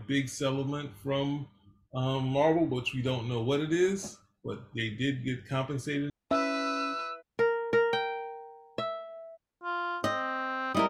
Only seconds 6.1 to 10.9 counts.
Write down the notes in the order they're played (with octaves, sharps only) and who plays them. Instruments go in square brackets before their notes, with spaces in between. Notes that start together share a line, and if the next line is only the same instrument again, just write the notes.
[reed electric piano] C#4 [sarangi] B4 [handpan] E5 [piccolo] E6
[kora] A#4
A#4
G5
E5
[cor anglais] F4
[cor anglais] C4 [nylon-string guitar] D#5
[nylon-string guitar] G3 E4 A#4 [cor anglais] D#5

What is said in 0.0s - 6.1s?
big settlement from um, Marvel, which we don't know what it is, but they did get compensated